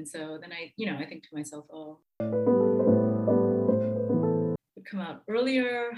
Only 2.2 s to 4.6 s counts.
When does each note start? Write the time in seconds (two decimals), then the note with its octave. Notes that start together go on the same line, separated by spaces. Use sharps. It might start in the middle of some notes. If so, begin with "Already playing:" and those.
Already playing: A2 D5
2.32 B4
2.46 G3 B3
2.60 A4
2.79 C5
2.86 A2 B4
3.27 G3 B3 D5
3.68 A2 C5
3.96 B4
4.09 E3 B3
4.23 A4